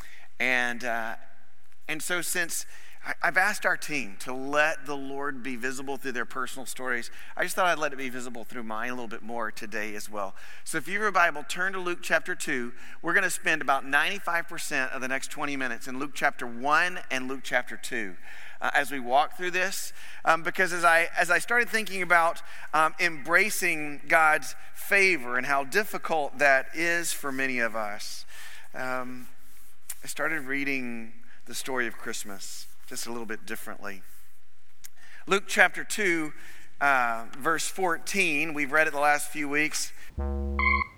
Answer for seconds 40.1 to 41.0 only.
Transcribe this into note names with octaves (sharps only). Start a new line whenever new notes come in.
C#2
C6 C#6